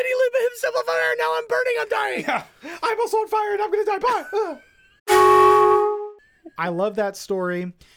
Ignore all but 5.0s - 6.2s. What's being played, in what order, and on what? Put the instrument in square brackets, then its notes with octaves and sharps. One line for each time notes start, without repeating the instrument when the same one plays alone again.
[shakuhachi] F#4 [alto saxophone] G#4